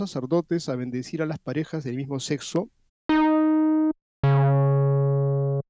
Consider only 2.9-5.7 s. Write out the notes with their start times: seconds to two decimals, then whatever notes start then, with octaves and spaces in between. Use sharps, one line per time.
3.09 D#4
4.23 C#3